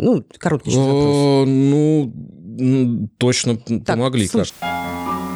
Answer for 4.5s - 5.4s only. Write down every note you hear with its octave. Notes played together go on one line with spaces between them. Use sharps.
F2 F5 G#5
F2
F#3 B5 D6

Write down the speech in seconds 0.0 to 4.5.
Ну, короткий вопрос. Ну, точно помогли.